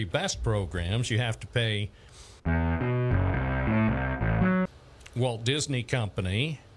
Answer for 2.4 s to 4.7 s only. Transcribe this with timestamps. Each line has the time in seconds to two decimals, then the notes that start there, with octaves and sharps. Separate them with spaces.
2.46 E2
2.81 B2
3.11 F#1
3.33 C2
3.67 A2
3.89 C2
4.21 A1
4.41 F#3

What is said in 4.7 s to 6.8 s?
Walt Disney Company